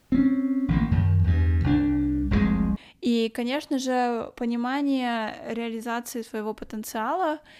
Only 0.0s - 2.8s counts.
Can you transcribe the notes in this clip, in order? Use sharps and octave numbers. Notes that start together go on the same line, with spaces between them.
C4 C#4
A1 D#3 G#3 A#3
F#2 D#3
E2 G2
C2 D4
F1 C2 G#2 G#3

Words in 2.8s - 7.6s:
И, конечно же, понимание реализации своего потенциала,